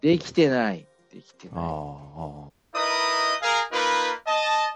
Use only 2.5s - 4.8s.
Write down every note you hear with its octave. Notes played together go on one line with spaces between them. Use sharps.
D#4 E4 A#4 B4 D#5 D#6
G#4 A#4 F5
A#3 D#4 F4 A#4 B4
D#5 A5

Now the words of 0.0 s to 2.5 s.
できてない。できてない。ああ、